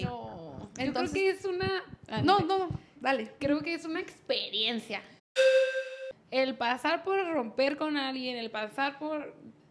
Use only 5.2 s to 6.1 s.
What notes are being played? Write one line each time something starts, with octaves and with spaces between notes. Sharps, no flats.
C5